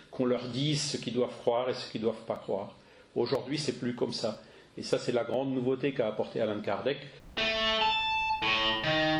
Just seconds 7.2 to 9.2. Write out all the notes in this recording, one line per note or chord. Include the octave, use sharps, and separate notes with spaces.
A3
A5
A2
D#3